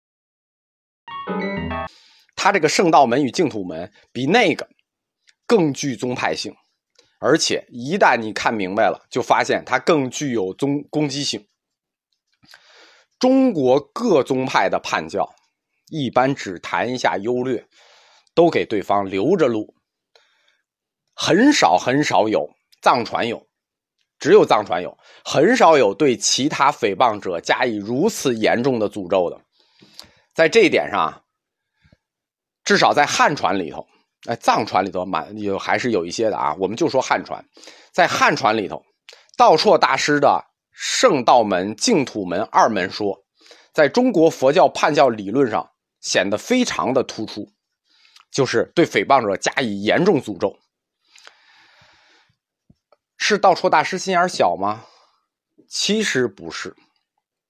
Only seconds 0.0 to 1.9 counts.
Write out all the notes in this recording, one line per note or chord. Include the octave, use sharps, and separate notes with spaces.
A#5 C#6
F#3 G3 D4 G#4 A4 B4
G3 B6 C#7
E2 A#5
D#5 E5 G5 A5 C#6